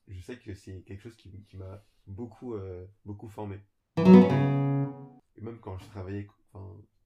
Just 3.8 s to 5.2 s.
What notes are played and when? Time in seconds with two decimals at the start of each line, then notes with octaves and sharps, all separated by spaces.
3.97 E3
4.05 F#3
4.13 B3
4.22 C#4
4.30 C#3